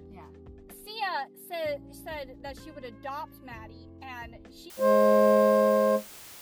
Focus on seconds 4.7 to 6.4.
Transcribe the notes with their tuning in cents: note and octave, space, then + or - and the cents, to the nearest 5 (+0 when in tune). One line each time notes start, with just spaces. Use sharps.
G#3 +20 C5 +25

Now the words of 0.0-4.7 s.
yeah. Sia said said that she would adopt Maddie, and she